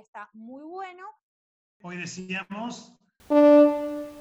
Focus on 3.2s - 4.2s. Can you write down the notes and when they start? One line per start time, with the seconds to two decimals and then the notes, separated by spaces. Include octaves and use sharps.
3.31 D4